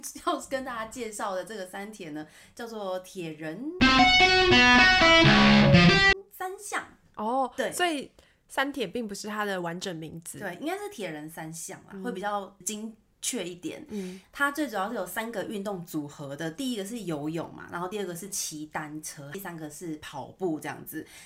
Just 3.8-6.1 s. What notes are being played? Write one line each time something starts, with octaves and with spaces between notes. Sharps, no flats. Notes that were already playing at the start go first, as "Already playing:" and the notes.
C4
F#5
F#4
B3
F#4
E4
C#2
F3
G4